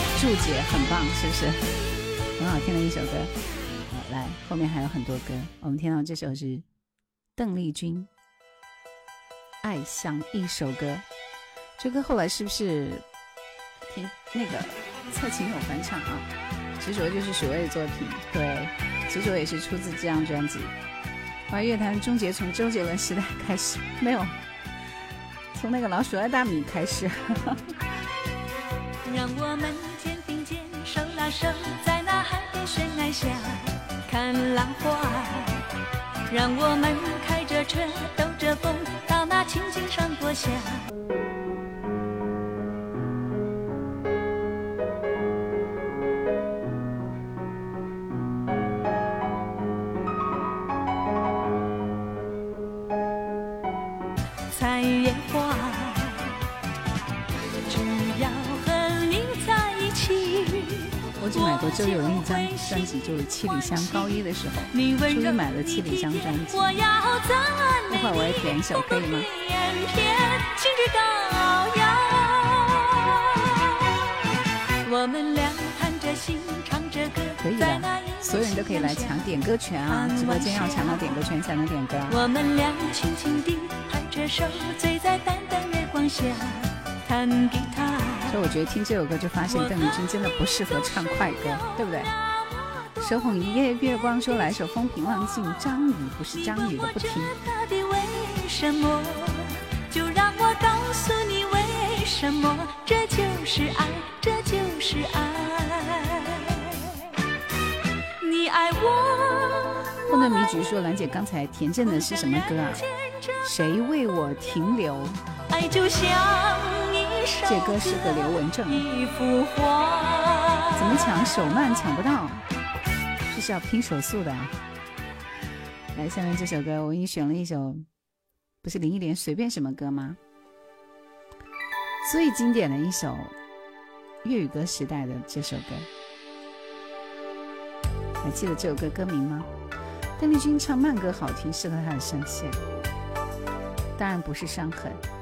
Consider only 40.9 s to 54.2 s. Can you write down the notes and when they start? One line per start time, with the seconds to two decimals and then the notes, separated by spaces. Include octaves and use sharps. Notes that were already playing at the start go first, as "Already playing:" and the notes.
Already playing: G#3
41.10 F#3 F#4 B4
41.47 F#3
41.83 G#2
42.21 G#2
42.57 G#3
42.94 B2
43.31 G#3
43.68 F#2
44.05 G#3 G#4 C#5
44.42 G#3
44.78 F#3 B4 D#5
45.03 G#4 C#5
45.16 G#2
45.52 F#3 G#4
45.77 G#4 C#5
45.89 C#3
46.01 G#4 C#5
46.26 G#3 B4 D#5
46.63 B2
47.00 F#3
47.37 F#3
47.74 F#3
48.10 B2
48.47 G#2 C#5 F#5
48.84 F#3 D#5 G#5
49.21 G#2 F#5 B5
49.58 G#2
49.95 F#3
50.07 D#6
50.20 C#6
50.32 F#3 B5 D#6
50.69 F#2 G#5 C#6
50.87 F#5 B5
51.06 G#3 D#5 G#5
51.16 C#6
51.24 F#5 B5
51.43 G#2
51.79 G#2
52.16 G#3
52.53 G#3
52.90 G#3 D#5 G#5
53.27 G#3
53.64 F#3 F#5 B5
54.00 F#3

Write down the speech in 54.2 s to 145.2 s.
采野花。只要和你在一起。我只买过周杰伦一张专辑，就是《七里香》高一的时候，终于买了《七里香》专辑。一会儿我也点一首，可以吗？可以的，所有人都可以来抢点歌权啊！直播间要抢到点歌权才能点歌。我们俩轻轻地拍着手，醉在淡淡月光下，弹吉他。所以我觉得听这首歌就发现邓丽君真的不适合唱快歌，对不对？手捧一夜月光说来首风平浪静，张宇不是张宇的不听。为什么？就让我告诉你为什么？这就是爱，这就是爱。你爱我。混沌迷局说兰姐刚才田震的是什么歌啊？谁为我停留？爱就像。这歌是个刘文正，怎么抢手慢抢不到？这是要拼手速的。来，下面这首歌我给你选了一首，不是林忆莲随便什么歌吗？最经典的一首粤语歌时代的这首歌，还记得这首歌歌名吗？邓丽君唱慢歌好听，适合她的声线。当然不是伤痕，